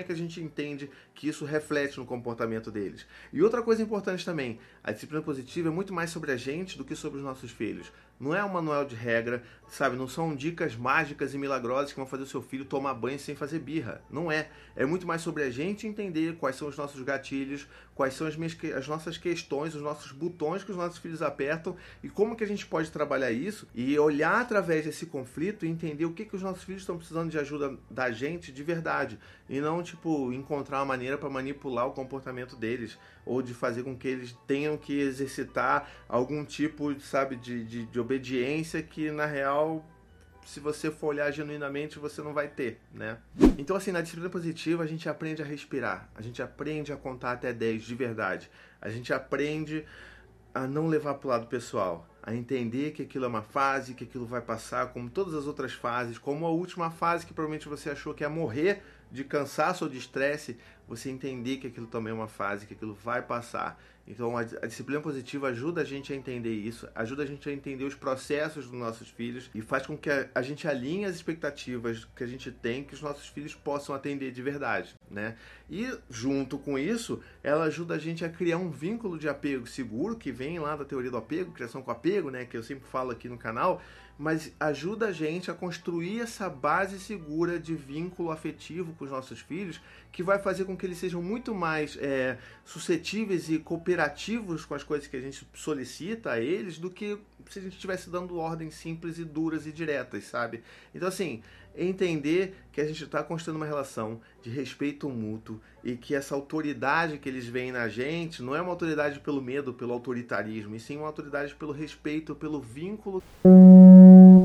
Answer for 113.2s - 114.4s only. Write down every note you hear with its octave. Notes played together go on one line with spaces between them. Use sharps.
F#3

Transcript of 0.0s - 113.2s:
é que a gente entende que isso reflete no comportamento deles. E outra coisa importante também, a disciplina positiva é muito mais sobre a gente do que sobre os nossos filhos. Não é um manual de regra, sabe? Não são dicas mágicas e milagrosas que vão fazer o seu filho tomar banho sem fazer birra. Não é. É muito mais sobre a gente entender quais são os nossos gatilhos, quais são as, minhas, as nossas questões, os nossos botões que os nossos filhos apertam e como que a gente pode trabalhar isso e olhar através desse conflito e entender o que, que os nossos filhos estão precisando de ajuda da gente de verdade. E não, tipo, encontrar uma maneira para manipular o comportamento deles ou de fazer com que eles tenham que exercitar algum tipo, sabe, de, de, de obediência que na real se você for olhar genuinamente, você não vai ter, né? Então, assim, na disciplina positiva, a gente aprende a respirar, a gente aprende a contar até 10 de verdade, a gente aprende a não levar para o lado pessoal, a entender que aquilo é uma fase, que aquilo vai passar, como todas as outras fases, como a última fase que provavelmente você achou que ia morrer de cansaço ou de estresse, você entender que aquilo também é uma fase, que aquilo vai passar. Então a, a, disciplina positiva ajuda a gente a entender isso, ajuda a gente a entender os processos dos nossos filhos e faz com que a, a gente alinhe as expectativas que a gente tem que os nossos filhos possam atender de verdade, né? E junto com isso, ela ajuda a gente a criar um vínculo de apego seguro que vem lá da teoria do apego, criação com apego, né, que eu sempre falo aqui no canal, mas ajuda a gente a construir essa base segura de vínculo afetivo com os nossos filhos, que vai fazer com que eles sejam muito mais é, suscetíveis e cooperativos com as coisas que a gente solicita a eles do que se a gente estivesse dando ordens simples e duras e diretas, sabe? Então, assim, entender que a gente está construindo uma relação de respeito mútuo e que essa autoridade que eles veem na gente não é uma autoridade pelo medo, pelo autoritarismo, e sim uma autoridade pelo respeito, pelo vínculo